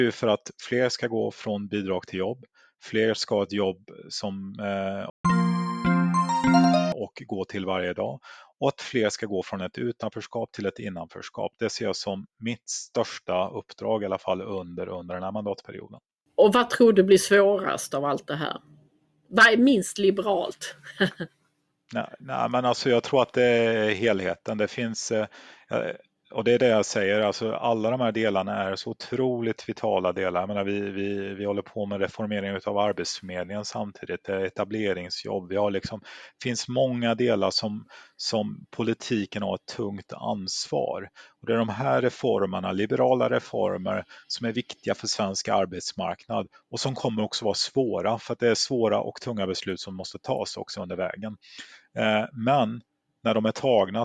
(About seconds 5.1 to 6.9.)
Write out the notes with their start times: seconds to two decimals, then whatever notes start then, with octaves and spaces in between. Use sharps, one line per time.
5.24 F3 A#3 C6
5.85 F3 C4
6.14 C6
6.29 A#5
6.44 F3 C4 A#5
6.54 F5
6.64 F5
6.74 D#5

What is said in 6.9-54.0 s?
och gå till varje dag och att fler ska gå från ett utanförskap till ett innanförskap. Det ser jag som mitt största uppdrag i alla fall under, under den här mandatperioden. Och vad tror du blir svårast av allt det här? Vad är minst liberalt? nej, nej, men alltså jag tror att det är helheten. Det finns, eh, och det är det jag säger, alltså alla de här delarna är så otroligt vitala delar. Jag menar, vi, vi, vi håller på med reformering av Arbetsförmedlingen samtidigt, det är etableringsjobb. Vi har liksom, det finns många delar som, som politiken har ett tungt ansvar. Och det är de här reformerna, liberala reformer, som är viktiga för svensk arbetsmarknad och som kommer också vara svåra, för att det är svåra och tunga beslut som måste tas också under vägen. Eh, men när de är tagna